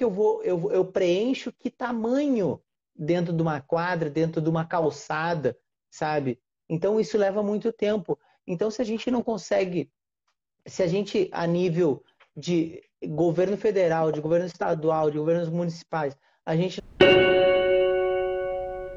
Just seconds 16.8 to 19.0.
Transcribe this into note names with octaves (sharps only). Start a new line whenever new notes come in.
F#4 C#5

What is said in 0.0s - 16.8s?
eu vou eu, eu preencho que tamanho dentro de uma quadra, dentro de uma calçada, sabe? Então isso leva muito tempo. Então se a gente não consegue se a gente a nível de governo federal, de governo estadual, de governos municipais, a gente